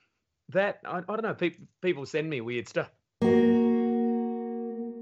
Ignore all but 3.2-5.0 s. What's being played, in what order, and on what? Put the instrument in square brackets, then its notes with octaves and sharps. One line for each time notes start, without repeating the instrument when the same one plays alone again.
[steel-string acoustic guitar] A#3 F#4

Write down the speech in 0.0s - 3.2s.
that I, I don't know. People people send me weird stuff,